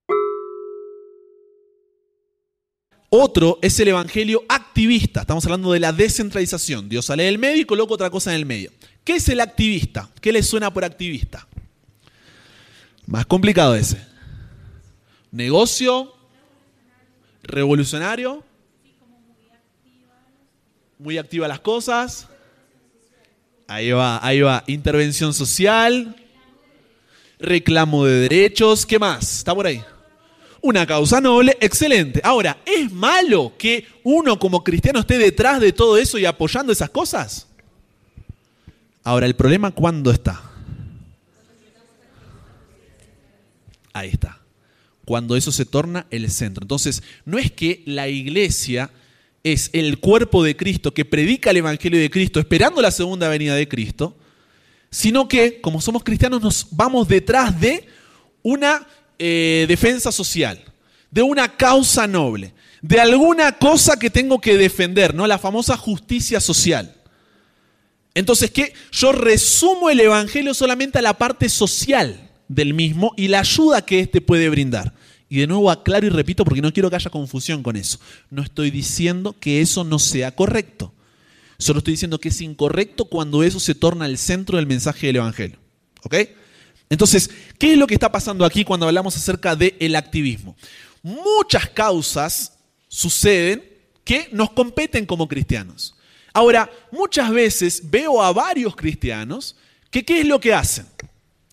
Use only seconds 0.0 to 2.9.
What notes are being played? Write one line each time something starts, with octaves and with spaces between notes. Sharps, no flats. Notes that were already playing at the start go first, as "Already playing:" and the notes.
F#4 G#4 E6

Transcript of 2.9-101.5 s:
otro es el evangelio activista. Estamos hablando de la descentralización. Dios sale del medio y coloca otra cosa en el medio. ¿Qué es el activista? ¿Qué le suena por activista? Más complicado ese. Negocio, revolucionario, muy activa las cosas. Ahí va, ahí va. Intervención social, reclamo de derechos. ¿Qué más? ¿Está por ahí? Una causa noble, excelente. Ahora, ¿es malo que uno como cristiano esté detrás de todo eso y apoyando esas cosas? Ahora, el problema cuándo está. Ahí está. Cuando eso se torna el centro. Entonces, no es que la iglesia es el cuerpo de Cristo que predica el Evangelio de Cristo esperando la segunda venida de Cristo, sino que, como somos cristianos, nos vamos detrás de una eh, defensa social, de una causa noble, de alguna cosa que tengo que defender, ¿no? La famosa justicia social. Entonces, ¿qué? Yo resumo el Evangelio solamente a la parte social del mismo y la ayuda que éste puede brindar. Y de nuevo aclaro y repito porque no quiero que haya confusión con eso. No estoy diciendo que eso no sea correcto. Solo estoy diciendo que es incorrecto cuando eso se torna el centro del mensaje del Evangelio. ¿Ok? Entonces, ¿qué es lo que está pasando aquí cuando hablamos acerca del activismo? Muchas causas suceden que nos competen como cristianos. Ahora, muchas veces veo a varios cristianos que ¿qué es lo que hacen?